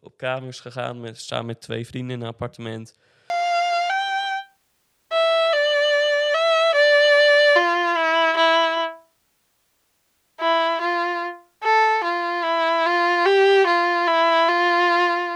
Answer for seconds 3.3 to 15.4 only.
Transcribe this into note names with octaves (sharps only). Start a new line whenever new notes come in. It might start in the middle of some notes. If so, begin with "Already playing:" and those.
Already playing: F5
G5
E5
D5
E5
D5
F4
E4
E4
E4
F4
A4
F4
E4
F4
G4
F4
E4
F4